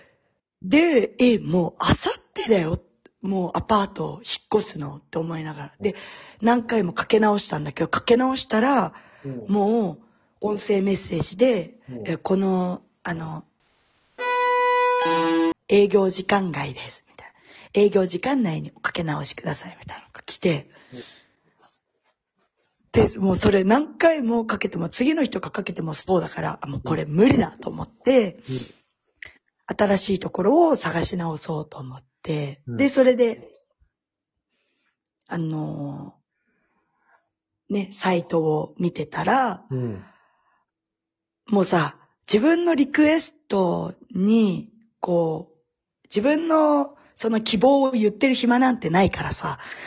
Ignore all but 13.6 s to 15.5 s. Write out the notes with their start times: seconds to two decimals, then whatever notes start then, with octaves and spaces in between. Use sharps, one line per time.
14.20 B4
15.02 E4 G#5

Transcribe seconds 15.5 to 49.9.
営業時間外です。営業時間内におかけ直しください。みたいなのが来て、で、もうそれ何回もかけても、次の人がかけてもそうだから、あもうこれ無理だと思って、新しいところを探し直そうと思って、うんで、それで、あのーね、サイトを見てたら、うん。もうさ、自分のリクエストに、こう、自分のその希望を言ってる暇なんてないからさ、